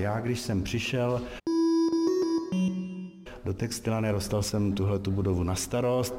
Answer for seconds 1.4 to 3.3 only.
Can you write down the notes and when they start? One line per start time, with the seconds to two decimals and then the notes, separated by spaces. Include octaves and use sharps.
1.47 E4
1.93 E4
2.07 F#4
2.22 E4
2.52 F#3